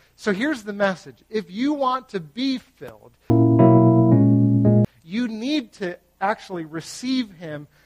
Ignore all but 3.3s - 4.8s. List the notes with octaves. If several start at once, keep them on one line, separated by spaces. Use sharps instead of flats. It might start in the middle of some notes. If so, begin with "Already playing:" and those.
Already playing: A#2 A#3 C#4 E4
B2 F#3 A#3 E4
A#2 G#3 C#4
A#2 G#3